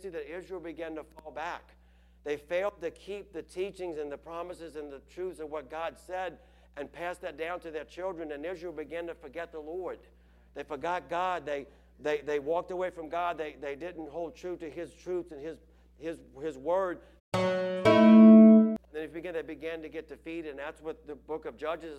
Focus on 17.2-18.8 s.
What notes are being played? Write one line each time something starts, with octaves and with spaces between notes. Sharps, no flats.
F#3
A3 D#4 E4